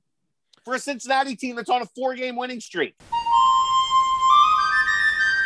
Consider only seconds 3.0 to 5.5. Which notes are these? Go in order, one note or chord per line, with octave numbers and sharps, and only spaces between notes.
A#5
C6
C6
D6
D#6
G6
A6
A#6
A6
G6